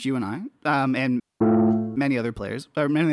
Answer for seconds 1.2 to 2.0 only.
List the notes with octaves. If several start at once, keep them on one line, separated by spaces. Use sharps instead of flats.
A2 A3 F4